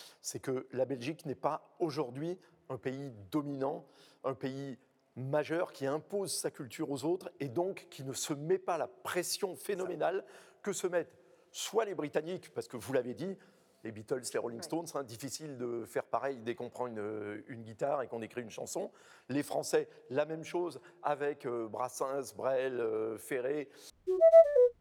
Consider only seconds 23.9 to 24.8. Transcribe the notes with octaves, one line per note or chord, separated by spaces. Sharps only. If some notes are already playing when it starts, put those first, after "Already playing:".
F#4
E5
E5
D5
B4